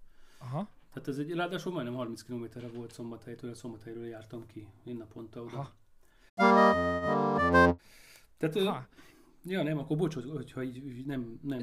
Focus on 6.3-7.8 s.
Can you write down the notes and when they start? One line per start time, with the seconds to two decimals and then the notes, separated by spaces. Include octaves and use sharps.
6.39 G3 A#3 F5
6.56 D#5
6.72 F2
7.05 D3 G3 A#3
7.37 F2 D5
7.54 C5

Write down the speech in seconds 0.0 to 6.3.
Aha. Tehát ez egy, ráadásul majdnem 30 kilométerre volt Szombathelytől, Szombathelyről jártam ki, én naponta oda. Aha.